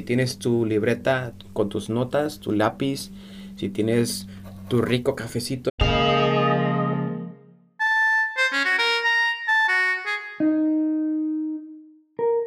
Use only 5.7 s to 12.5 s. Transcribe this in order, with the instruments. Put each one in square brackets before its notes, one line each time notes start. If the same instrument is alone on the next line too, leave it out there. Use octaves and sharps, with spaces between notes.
[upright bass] C#3 [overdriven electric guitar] F3 F5 [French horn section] G#3 A#3 [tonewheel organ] G#4 D#5
[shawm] A5
C5
C#4
F#4
A#4
A#5
A5
F#4
G#4
[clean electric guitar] D#4
A#4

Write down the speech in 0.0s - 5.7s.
tienes tu libreta con tus notas, tu lápiz, si tienes tu rico cafecito